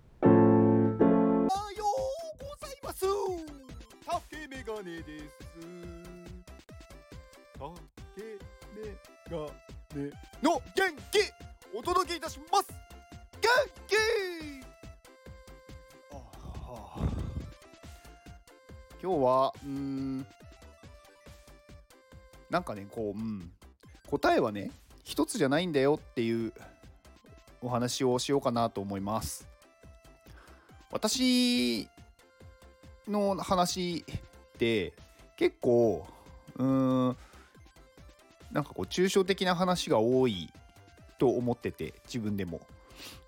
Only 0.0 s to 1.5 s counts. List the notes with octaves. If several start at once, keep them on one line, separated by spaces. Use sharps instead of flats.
A2 F3 C#4 F4 A4
F3 A3 C#4 F4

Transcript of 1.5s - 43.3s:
ようございます。竹メガネです。竹メガネの元気。お届けいたします。元気。あはあ今日はうん。なんかねこう、うん、答えはね一つじゃないんだよっていうお話をしようかなと思います。私の話って結構うーんなんかこう抽象的な話が多いと思ってて自分でも